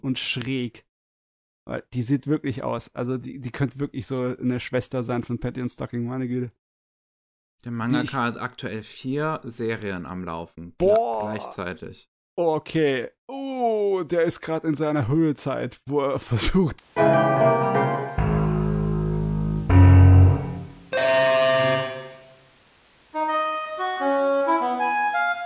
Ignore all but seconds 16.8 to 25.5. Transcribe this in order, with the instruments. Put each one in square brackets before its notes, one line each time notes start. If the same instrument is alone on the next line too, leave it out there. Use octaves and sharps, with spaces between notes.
[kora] G#2 C#3 E3 B4
G4 G5
C3 A#3
G3
C#3 F4 C5
[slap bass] G#1
[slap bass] F1 C#3 [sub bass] F#2
[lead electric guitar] C5 E5
[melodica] D#4
D#5
F#4
C#4
E4
B3
G#5
F5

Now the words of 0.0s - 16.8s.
und schräg. Weil die sieht wirklich aus. Also die, die könnte wirklich so eine Schwester sein von Patty und Stocking, meine Güte. Der Mangaka hat aktuell vier Serien am Laufen. Boah! Gleichzeitig. Okay. Oh, der ist gerade in seiner Höhezeit, wo er versucht,